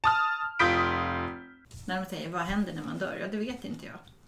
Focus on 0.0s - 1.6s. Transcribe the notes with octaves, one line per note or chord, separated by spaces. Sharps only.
A5 D#6 F6
F1 F4 D#6 G6 B6 D7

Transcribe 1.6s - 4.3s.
När de säger vad händer när man dör? Ja det vet inte jag.